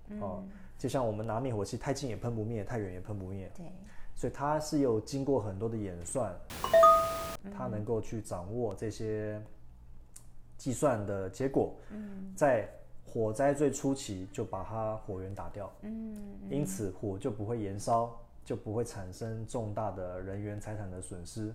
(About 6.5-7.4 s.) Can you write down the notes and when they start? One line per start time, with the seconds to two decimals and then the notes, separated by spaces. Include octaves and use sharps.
6.64 C6
6.74 E5
6.83 D#6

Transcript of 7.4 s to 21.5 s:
它能够去掌握这些计算的结果，嗯，在。火灾最初期就把它火源打掉，嗯，因此火就不会延烧，就不会产生重大的人员财产的损失。